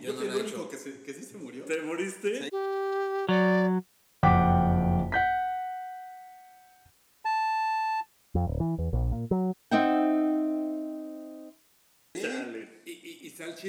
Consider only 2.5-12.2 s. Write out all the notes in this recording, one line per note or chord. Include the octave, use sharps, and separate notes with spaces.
G4
F#3 D5
F#1 F2 F#5 G5 D6 B6
F#5 G6 B6
A5
F2
D1
E3
E2
A#1
A#2
F#3
C4 D#4 C5 E5 F#5 G5